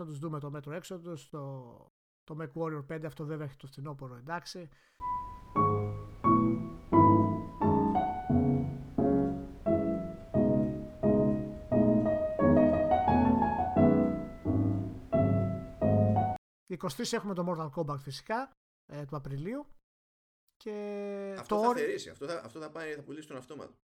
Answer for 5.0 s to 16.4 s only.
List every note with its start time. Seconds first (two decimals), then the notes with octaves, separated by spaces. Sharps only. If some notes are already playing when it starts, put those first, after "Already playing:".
Already playing: B5
5.55 G#2 D#3 G#3 D#4 C#6
6.24 B1 A2 E3 C#6
6.92 G#1 F#2 E3 A3 D#4 B5
7.60 F#2 D#3 G#3 D#4 A5
7.95 F#5
8.30 F#1 E2 C#3
8.98 C#2 C#3 F#3 C#4
9.66 F#2 E3 G#3 E5
10.34 C#2 B2 G#3 D#4 D#5
11.03 C#2 B2 G#3 D#4 D#5
11.71 B1 A2 G#3 D#4 D#5
12.06 D#5
12.39 E2 D#3 G#3 D#4 C#5
12.56 D#5
12.73 D#5
12.91 F#5
13.08 E1 E2 B2 A3 C#4 G#5
13.25 A5
13.42 G#5
13.58 F#5
13.76 F#2 D#3 G#3 B3 E5
14.45 G#1 F#2 D#3
15.12 G#1 F#2 C#3 F#3 C#4 E5
15.81 G#1 G#2 F#3 A3 D#5
16.16 F#5